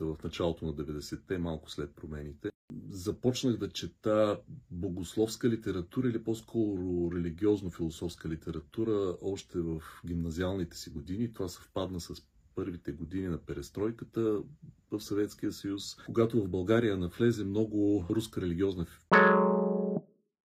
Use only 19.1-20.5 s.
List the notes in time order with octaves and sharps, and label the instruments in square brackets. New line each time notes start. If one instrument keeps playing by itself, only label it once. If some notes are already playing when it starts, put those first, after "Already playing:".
[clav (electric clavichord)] F#3 G#3 A4 C#5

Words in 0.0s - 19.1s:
в началото на 90-те, малко след промените. Започнах да чета богословска литература или по-скоро религиозно-философска литература още в гимназиалните си години. Това съвпадна с първите години на перестройката в Съветския съюз, когато в България навлезе много руска религиозна